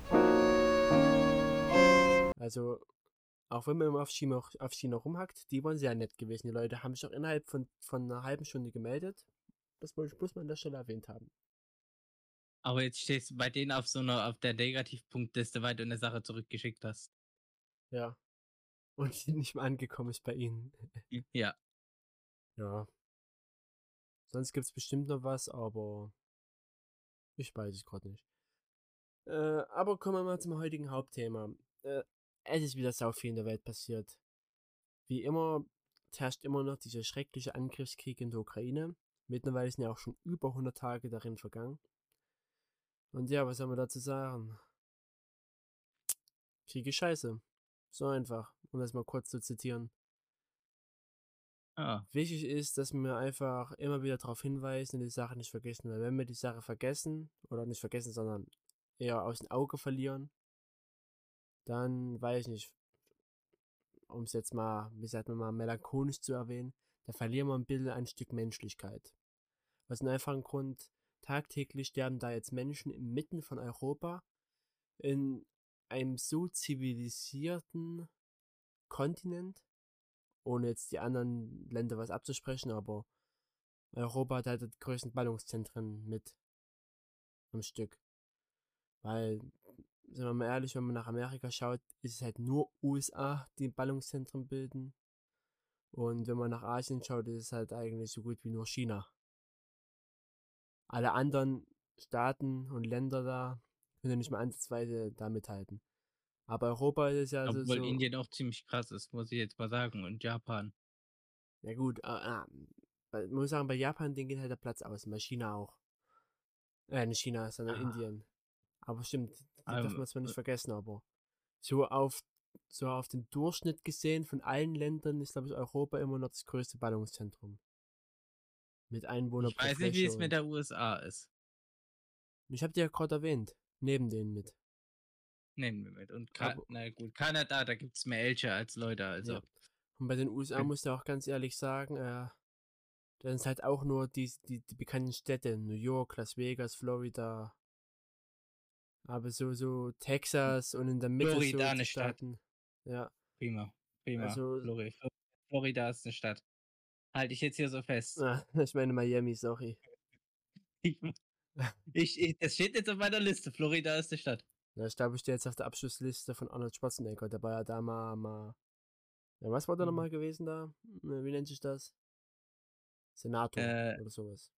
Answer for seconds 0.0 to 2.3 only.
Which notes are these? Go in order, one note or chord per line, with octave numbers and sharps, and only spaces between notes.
F3 A#3 D#4 F#4 C#5
D#3 A#3 C#4
F#3 C#4 F4 C5